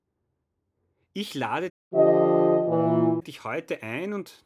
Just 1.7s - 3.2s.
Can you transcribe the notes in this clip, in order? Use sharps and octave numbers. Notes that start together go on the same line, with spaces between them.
D3 F3 G4 D#5
A#2 E3